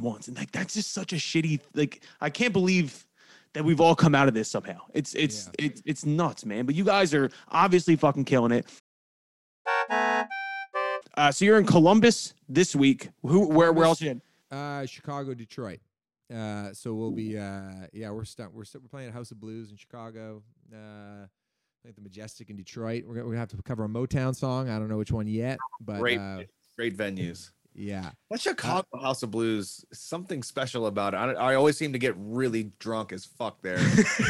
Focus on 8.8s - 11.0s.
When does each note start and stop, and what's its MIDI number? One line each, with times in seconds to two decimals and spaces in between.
9.67 9.81 70
9.67 9.81 73
9.67 9.81 78
9.67 9.81 79
9.67 9.81 81
9.90 10.20 57
9.90 10.20 59
9.90 10.20 71
9.90 10.20 80
9.90 10.20 82
10.31 10.62 79
10.75 10.95 67
10.75 10.95 72
10.75 10.95 74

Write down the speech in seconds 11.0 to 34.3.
Uh, so you're in Columbus this week. Who where where else? You in? Uh, Chicago, Detroit. Uh, so we'll be uh, yeah, we're stu- we're stu- we're playing at House of Blues in Chicago. Uh, I think the Majestic in Detroit. We're gonna, we're gonna have to cover a Motown song. I don't know which one yet, but Great, uh, great venues. Yeah. That uh, Chicago House of Blues, something special about it. I, I always seem to get really drunk as fuck there